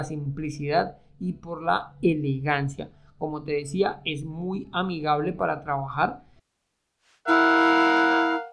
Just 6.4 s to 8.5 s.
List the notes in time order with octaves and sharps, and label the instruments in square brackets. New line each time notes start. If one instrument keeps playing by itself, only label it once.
[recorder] E4 [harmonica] A#4 F5 F#5